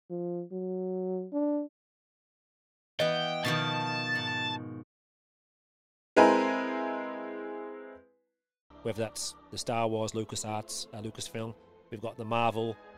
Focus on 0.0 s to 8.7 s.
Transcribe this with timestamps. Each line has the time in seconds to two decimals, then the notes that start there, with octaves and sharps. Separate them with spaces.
0.10 F3
0.52 F#3
1.33 D4
3.00 E3 B3 D#5 G5
3.45 B2 D#3 F3 A5
4.15 G#2
6.16 G#3 C4 E4 A#4 B4 G#5